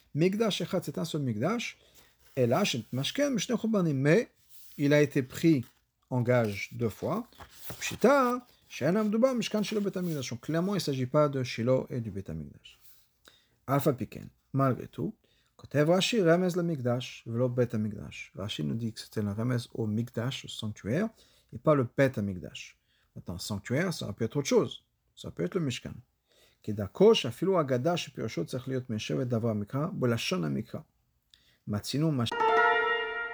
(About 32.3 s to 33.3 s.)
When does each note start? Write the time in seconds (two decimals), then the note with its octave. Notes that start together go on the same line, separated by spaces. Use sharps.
32.31 A#4
32.40 A4
32.48 F5
32.57 A#4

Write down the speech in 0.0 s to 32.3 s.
Mikdash Echad, c'est un seul Mikdash. Et là, mais il a été pris en gage deux fois. Pshita, donc clairement, il ne s'agit pas de Shiloh et du Beth Amikdash. Alpha Piken, malgré tout, Rashi remez le Mikdash, velo Bet Mikdash. Rashi nous dit que c'était le remez au Mikdash, au sanctuaire, et pas le Bet Mikdash. Maintenant, sanctuaire, ça peut être autre chose. Ça peut être le Mishkan. כדרכו שאפילו אגדה שפירושו צריך להיות משבט דבר המקרא, בלשון המקרא. מצינו